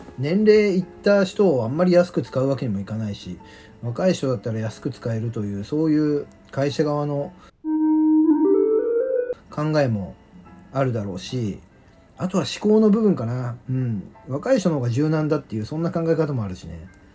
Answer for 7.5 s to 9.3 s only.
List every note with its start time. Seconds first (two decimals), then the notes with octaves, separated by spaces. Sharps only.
7.64 D#4
7.79 D#4
8.24 E4
8.30 D4
8.35 D#4
8.45 G4
8.54 A4
8.79 B4
8.85 A#4
9.00 C5
9.16 B4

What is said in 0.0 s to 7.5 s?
年齢いった人をあんまり安く使うわけにもいかないし若い人だったら安く使えるというそういう会社側の